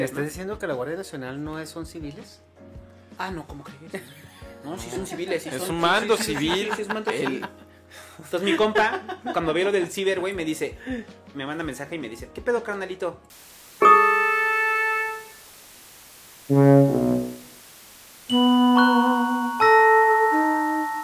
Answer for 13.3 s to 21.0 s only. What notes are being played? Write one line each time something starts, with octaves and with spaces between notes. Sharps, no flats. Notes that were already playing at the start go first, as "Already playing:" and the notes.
G#4 A4 D#6
C#3
B1
B3 F#7
A#5 C#6 F#6
A4 A5 E6 A#6
D#4